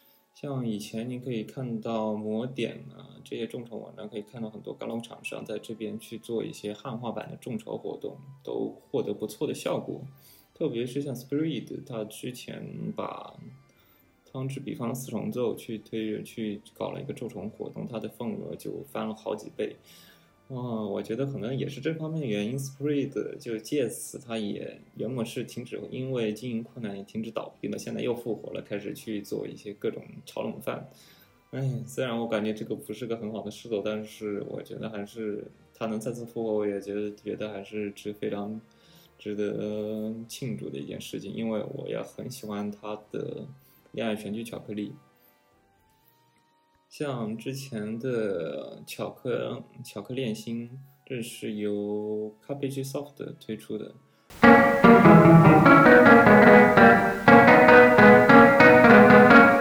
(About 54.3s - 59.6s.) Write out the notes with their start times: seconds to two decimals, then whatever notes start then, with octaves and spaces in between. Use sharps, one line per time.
54.44 A#3 C#4
54.84 G3 A#3
55.05 E3 G#3
55.25 E3
55.45 D#3 G3
55.66 C#4 E4
55.86 B3 D#4
56.06 A#3 C#4
56.26 G#3 B3
56.42 A#3
56.46 G#3 B3
56.77 G3 A#3
57.28 A#3 C#4
57.47 B3 D#4
57.68 B3 D#4
57.98 G#3 B3
58.29 A#3 C#4
58.60 B3 D#4
58.84 A#3
58.90 G#3 B3
59.10 G#3 B3
59.30 A#3 C#4